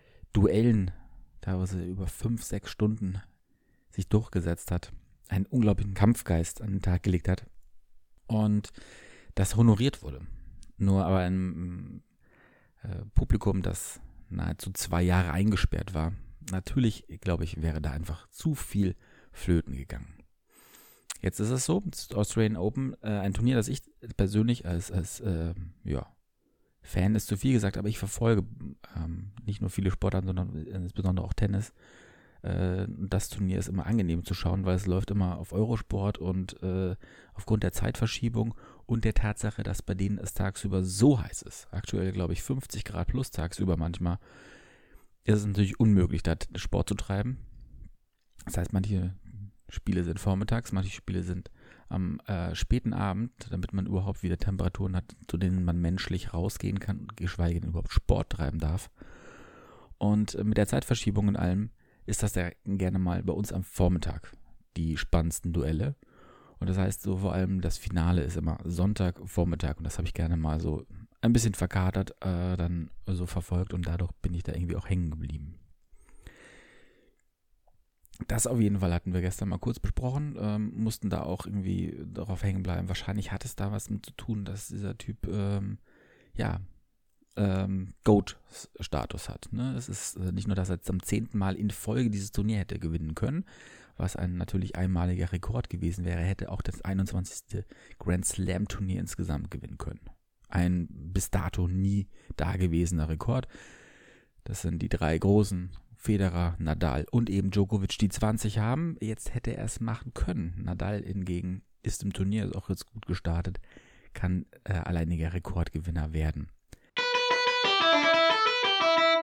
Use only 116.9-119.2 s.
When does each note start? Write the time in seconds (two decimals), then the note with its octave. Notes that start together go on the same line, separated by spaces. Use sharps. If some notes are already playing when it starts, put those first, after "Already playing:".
116.98 B4
117.15 B4
117.31 B4
117.47 B4
117.65 G4
117.81 E4
117.93 D4
118.03 E4
118.14 E4
118.31 A4
118.47 B4
118.64 G4
118.81 E4
118.98 E4